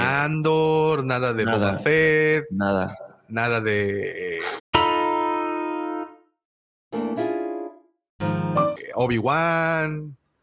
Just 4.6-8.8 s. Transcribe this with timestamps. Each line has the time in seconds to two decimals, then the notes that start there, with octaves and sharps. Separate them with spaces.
4.75 D#4 F4 A4 A#5 B5
6.92 E2 E3 A3 A#3 D4
7.16 C#4 D4 E4 F4 G#4
8.20 G#2 D#3 F3
8.55 D5 D6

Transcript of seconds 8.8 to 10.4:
Obi-Wan.